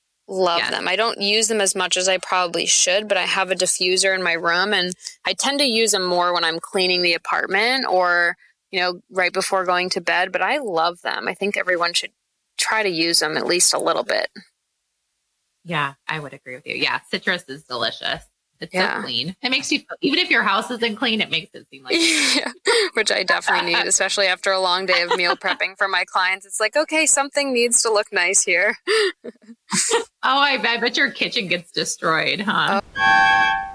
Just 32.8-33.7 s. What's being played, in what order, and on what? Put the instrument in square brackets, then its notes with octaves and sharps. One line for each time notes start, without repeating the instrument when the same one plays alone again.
[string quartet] G5 A5 C#6 G6 G#6